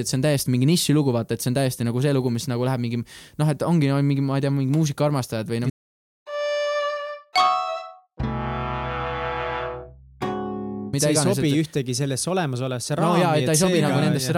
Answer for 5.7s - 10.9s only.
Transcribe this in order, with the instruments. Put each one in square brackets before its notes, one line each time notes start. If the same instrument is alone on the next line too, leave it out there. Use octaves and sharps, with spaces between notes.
[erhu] D5
[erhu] E5 [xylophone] F#5 C#6 D#6
[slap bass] C2 A3 [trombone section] B2 E3
[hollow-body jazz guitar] G#2 C#3 F#4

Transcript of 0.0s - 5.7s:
et see on täiesti mingi nišilugu, vaata, et see on täiesti nagu see lugu, mis nagu läheb mingi noh, et ongi no, mingi, ma ei tea, mingi muusikaarmastajad või no